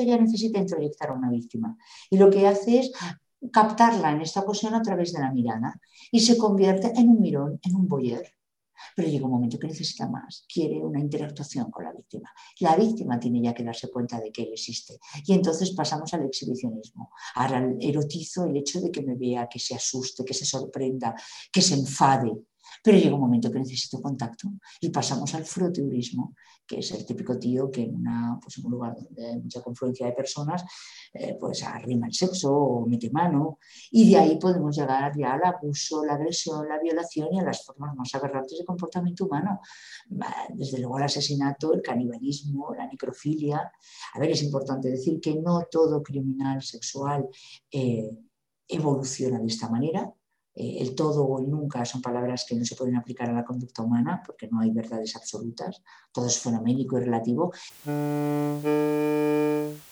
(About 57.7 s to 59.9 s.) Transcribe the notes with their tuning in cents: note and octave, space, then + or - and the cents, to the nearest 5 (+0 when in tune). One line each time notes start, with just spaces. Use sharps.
D3 +0
D3 +35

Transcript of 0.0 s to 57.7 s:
ya necesita introyectar a una víctima. Y lo que hace es captarla en esta ocasión a través de la mirada y se convierte en un mirón, en un boyer. Pero llega un momento que necesita más, quiere una interactuación con la víctima. La víctima tiene ya que darse cuenta de que él existe. Y entonces pasamos al exhibicionismo. Ahora erotizo el hecho de que me vea, que se asuste, que se sorprenda, que se enfade. Pero llega un momento que necesito contacto y pasamos al froteurismo, que es el típico tío que en, una, pues en un lugar donde hay mucha confluencia de personas, eh, pues arrima el sexo o mete mano. Y de ahí podemos llegar ya al abuso, la agresión, la violación y a las formas más aberrantes de comportamiento humano. Desde luego el asesinato, el canibalismo, la necrofilia. A ver, es importante decir que no todo criminal sexual eh, evoluciona de esta manera eh, el todo o el nunca son palabras que no se pueden aplicar a la conducta humana porque no hay verdades absolutas, todo es fenoménico y relativo,